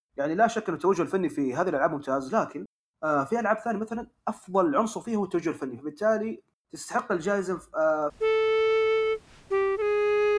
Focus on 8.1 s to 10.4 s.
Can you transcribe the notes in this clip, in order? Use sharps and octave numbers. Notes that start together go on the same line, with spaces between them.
A4
G4
A4
G#4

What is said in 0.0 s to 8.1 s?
يعني لا شك إن التوجه الفني في هذه الألعاب ممتاز لكن آه في ألعاب ثانية مثلا أفضل عنصر فيها هو التوجه الفني فبالتالي تستحق الجائزة آه